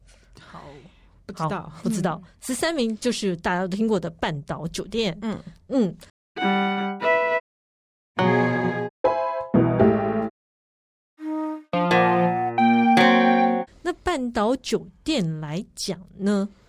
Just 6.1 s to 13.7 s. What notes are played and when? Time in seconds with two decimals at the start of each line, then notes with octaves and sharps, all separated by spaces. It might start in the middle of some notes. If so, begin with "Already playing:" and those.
6.37 G3 F#5
7.01 B4 E5
8.19 B2 F3 F#3 G#4
9.04 C5 E5 G#5 B5
9.54 C2 B2 E3
9.79 A1 A2 G#3 G4
11.19 D#4
11.73 F3 D4
11.91 A#2 F#5
12.58 A#3 G5
12.97 F#3 C4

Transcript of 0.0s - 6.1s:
好。不知道，不知道。十三名就是大家都听过的半岛酒店。嗯嗯，